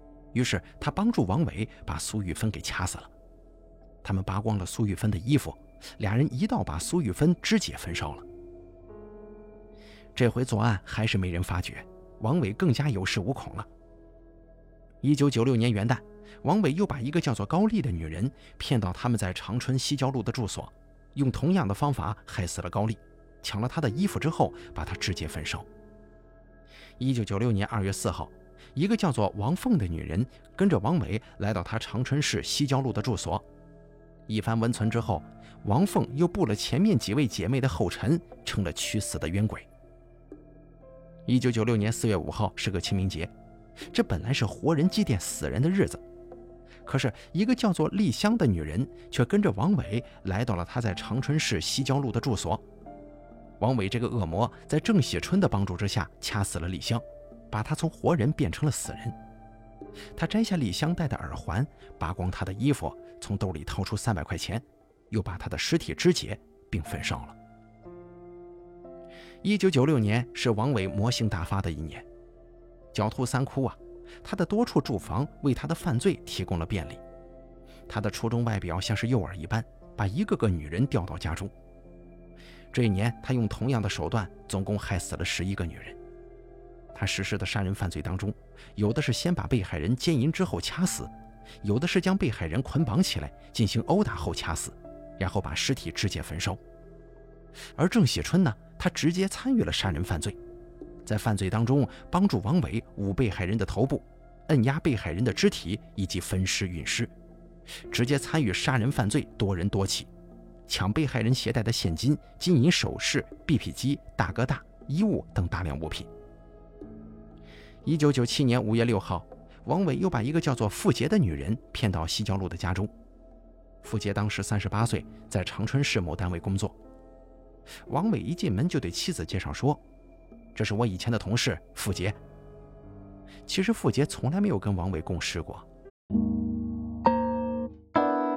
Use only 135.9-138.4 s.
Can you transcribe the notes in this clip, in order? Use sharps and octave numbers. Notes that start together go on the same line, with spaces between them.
G#1 D#2
A#3 C5 A#5
B3 D4 E4 A#4 D5 F#5